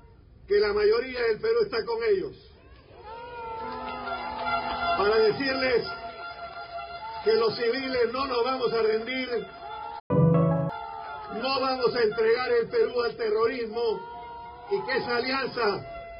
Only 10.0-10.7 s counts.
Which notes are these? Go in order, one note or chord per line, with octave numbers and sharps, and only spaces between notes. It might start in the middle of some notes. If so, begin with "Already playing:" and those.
F#2 C#3 E3 B4 D5
C#5 E5
G#5